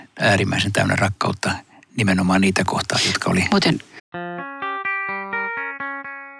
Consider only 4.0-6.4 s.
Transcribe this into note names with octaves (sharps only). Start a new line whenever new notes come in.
F3
C#4
G4
G4
G3
A#4
C#4
C#4
C#4